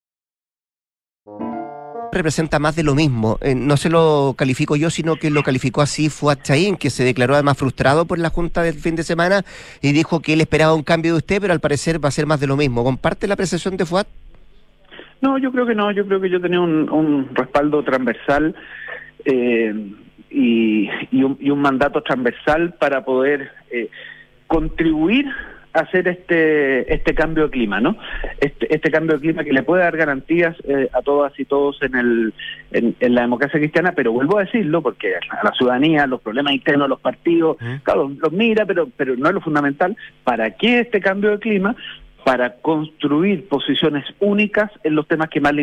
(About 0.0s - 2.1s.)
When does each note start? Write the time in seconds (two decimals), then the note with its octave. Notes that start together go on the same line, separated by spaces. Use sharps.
1.27 G#2
1.39 D3 A#3 D4 E4
1.53 F5
1.94 A#3